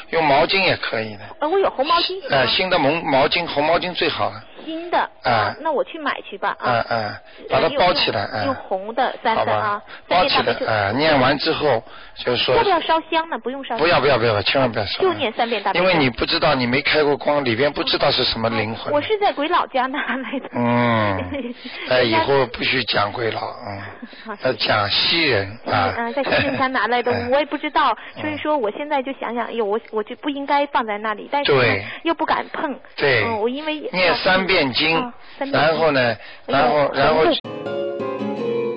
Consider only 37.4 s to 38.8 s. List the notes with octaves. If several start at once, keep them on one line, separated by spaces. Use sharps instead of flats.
D#2 C#3 B3 C5 D5
G#3 F4 C#5 F5
B3 C#4 G4 C5 F5
G#3 C#4 F#4 G#4
C3 F3 A3 F#4 A#4 B4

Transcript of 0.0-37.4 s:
用毛巾也可以的。呃，我有红毛巾。呃，新的毛毛巾，红毛巾最好了。新的。啊。那我去买去吧。啊啊，把它包起来。用红的三的啊。包起来。啊，念完之后就说。要不要烧香呢？不用烧。不要不要不要，千万不要烧。就念三遍大悲因为你不知道，你没开过光，里边不知道是什么灵魂。我是在鬼老家拿来的。嗯。哎，以后不许讲鬼佬，嗯。要讲西人啊。嗯，在西人家拿来的， 我也不知道，所以说我现在就想想，哎呦，我我就不应该放在那里，但是又不敢碰。对。嗯，我因为念三遍经，然后呢，然后然后